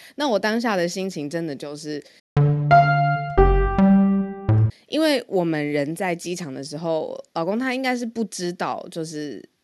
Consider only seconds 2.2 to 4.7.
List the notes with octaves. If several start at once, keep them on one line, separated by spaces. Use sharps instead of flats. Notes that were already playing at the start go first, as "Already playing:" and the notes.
D3
F5
F#1 G4
G3
A2